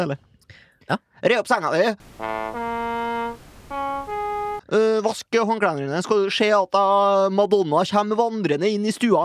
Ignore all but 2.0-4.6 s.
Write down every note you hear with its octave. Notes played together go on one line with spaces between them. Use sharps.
A2
A#3
C#4
G#4